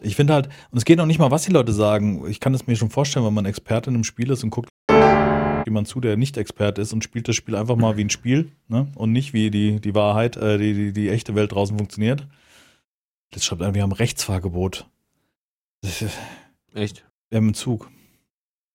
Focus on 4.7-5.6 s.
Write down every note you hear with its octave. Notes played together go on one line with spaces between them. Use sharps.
E1 D2 D3 A4
G4